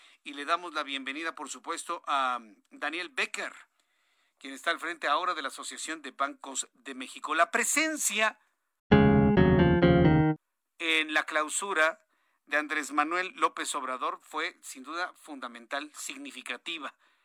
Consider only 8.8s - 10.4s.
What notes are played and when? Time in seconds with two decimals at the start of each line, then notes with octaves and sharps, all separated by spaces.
8.91 F1 D#2 C#3 G#3
9.37 F1 D#2 C#3 F#3
9.59 F3
9.82 F1 D#2 C#3 F3
10.05 D#3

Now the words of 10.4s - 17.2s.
en la clausura de Andrés Manuel López Obrador fue, sin duda, fundamental, significativa,